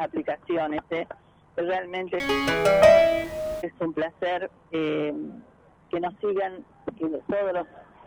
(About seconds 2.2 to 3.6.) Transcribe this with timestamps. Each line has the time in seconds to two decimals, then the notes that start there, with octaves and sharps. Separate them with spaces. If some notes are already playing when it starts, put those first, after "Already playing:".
Already playing: C#4
2.29 G#4
2.48 E3
2.65 G3
2.82 E4 D#5